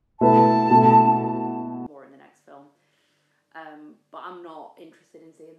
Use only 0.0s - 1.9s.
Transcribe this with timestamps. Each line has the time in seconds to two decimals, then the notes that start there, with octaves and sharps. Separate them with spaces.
0.20 B2 A3 E4 B4 A5
0.70 B2 A3 E4 A4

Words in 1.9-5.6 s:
more in the next film. Um, but I'm not interested in seeing